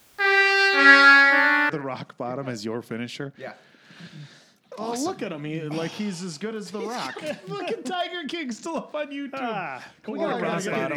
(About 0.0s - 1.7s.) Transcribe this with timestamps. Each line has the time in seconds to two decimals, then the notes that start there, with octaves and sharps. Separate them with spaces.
0.20 G4
0.75 C#4
1.32 D4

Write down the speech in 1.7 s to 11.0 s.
the rock bottom as your finisher. yeah. Oh, look at him. He, like he's as good as The Rock. Fucking Tiger King still up on YouTube. Ah, can we get I a rock get Get bottom?